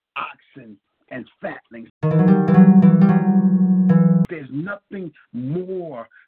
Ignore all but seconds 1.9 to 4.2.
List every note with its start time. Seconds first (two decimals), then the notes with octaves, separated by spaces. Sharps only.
2.03 D#3
2.11 E3
2.19 F#3
2.28 G3
2.48 E3
2.54 F#3
2.82 E3
3.01 G3
3.09 F#3
3.89 E3